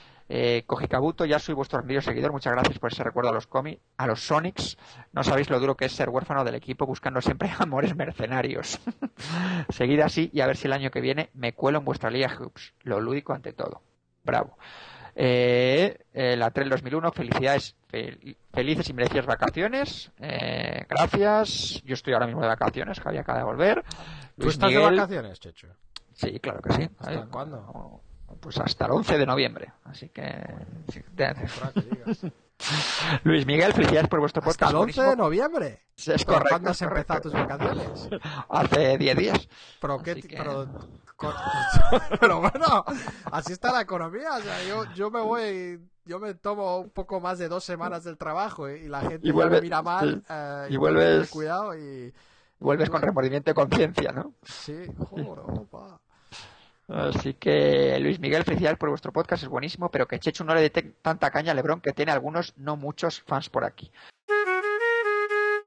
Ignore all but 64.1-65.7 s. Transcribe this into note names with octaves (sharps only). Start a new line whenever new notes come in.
G#4
F#4
G#4
A#4
G#4
G#4